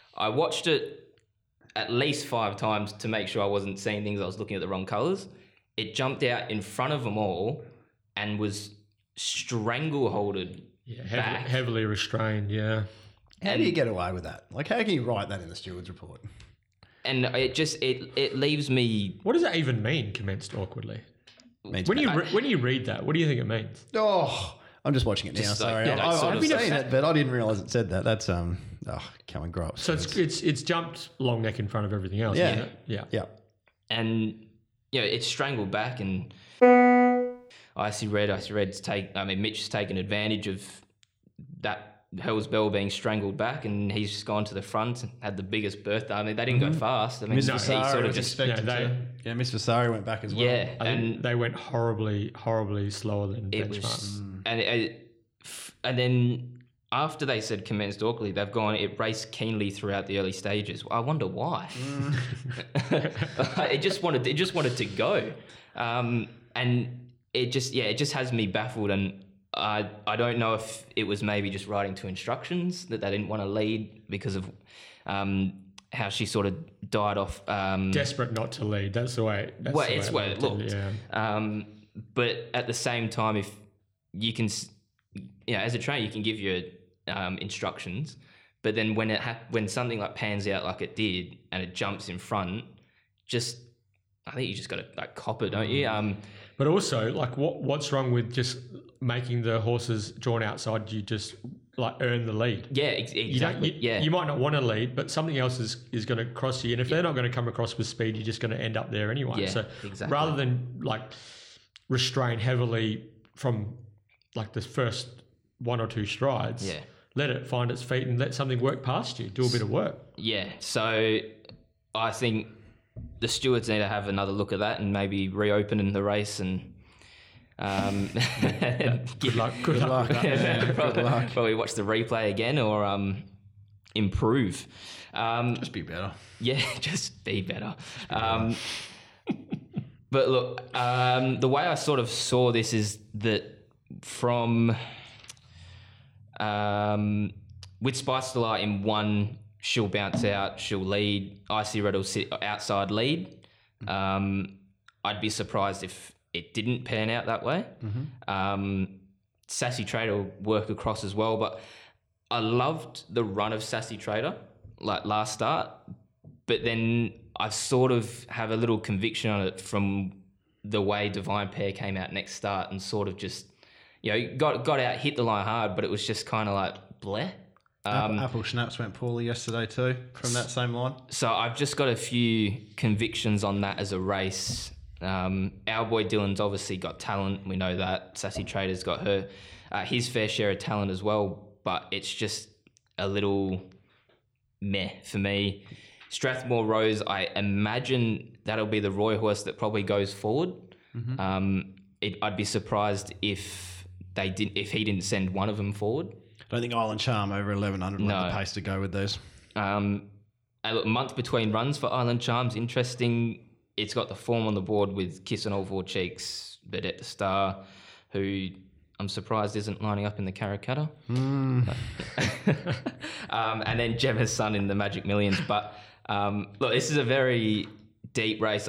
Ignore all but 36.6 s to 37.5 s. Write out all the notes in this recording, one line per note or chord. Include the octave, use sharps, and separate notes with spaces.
B3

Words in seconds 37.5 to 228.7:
icy red icy red's take i mean mitch has taken advantage of that hell's bell being strangled back and he's just gone to the front and had the biggest birthday i mean they didn't go mm-hmm. fast i mean Miss he Vasari sort of just expected yeah, they- to. Yeah, Miss Vasari went back as well. yeah I think and they went horribly horribly slower than it benchmark. was mm. and it, and then after they said commenced awkwardly, they've gone. It raced keenly throughout the early stages. I wonder why. it just wanted. It just wanted to go, um, and it just yeah, it just has me baffled. And I I don't know if it was maybe just writing to instructions that they didn't want to lead because of um, how she sort of died off. Um, Desperate not to lead. That's the way. That's well, the it's way what it looked. Yeah. Um, but at the same time, if you can, you know, as a trainer, you can give your um, instructions, but then when it ha- when something like pans out like it did and it jumps in front, just I think you just got to like cop it, don't you? Um, But also, like, what what's wrong with just making the horses drawn outside? You just like earn the lead. yeah, ex- You exactly. You, yeah, you might not want to lead, but something else is, is going to cross you, and if they're not going to come across with speed, you're just going to end up there anyway. Yeah, so exactly. rather than like restrain heavily from like the first one or two strides, Yeah. let it find its feet and let something work past you. Do a bit of work. Yeah, so I think the stewards need to have another look at that and maybe reopen in the race and. Um, Good luck. Good, luck. luck. with. Yeah, probably, good luck. probably watch the replay again or um, improve. Um, Just be better. yeah, just be better. Um, but look, um, the way I sort of saw this is that from um, with Spice Delight in one, she'll bounce out, she'll lead. Icy Red will sit outside lead. Um, I'd be surprised if it didn't pan out that way. Um, Sassy Trader will work across as well, but I loved the run of Sassy Trader like last start, but then I sort of have a little conviction on it from the way Divine Pair came out next start and sort of just you know got got out hit the line hard, but it was just kind of like bleh. Apple, Apple Schnapps went poorly yesterday too from that same line. So I've just got a few convictions on that as a race. Um, our boy Dylan's obviously got talent. We know that. Sassy Trader's got her uh, his fair share of talent as well, but it's just a little meh for me. Strathmore Rose, I imagine that'll be the Roy horse that probably goes forward. Um, it, I'd be surprised if they didn't if he didn't send one of them forward. I don't think Island Charm over 1100 will have No. the pace to go with those. Um, a month between runs for Island Charms, interesting. It's got the form on the board with Kiss on All Four Cheeks, Vedette the Star, who I'm surprised isn't lining up in the Karrakatta. um, and then Gemma's son in the Magic Millions. But um, look, this is a very deep race.